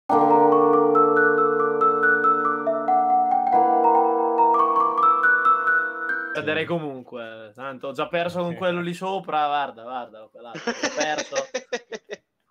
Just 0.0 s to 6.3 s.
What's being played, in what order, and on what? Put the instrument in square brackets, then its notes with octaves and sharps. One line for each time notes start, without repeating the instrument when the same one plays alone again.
[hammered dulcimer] D3 A#3 D4 [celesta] G5
[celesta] G5
A#5
C#6
D6
E6
F#6
E6
D6
E6
F#6
E6
D6
E5
F#5
F#5
G5
G5
[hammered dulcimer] A#3 E4 B4 [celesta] F#5
[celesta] A#5
G5
A#5
D6
C#6
C#6
D6
D6
E6
F#6
E6
F#6
G6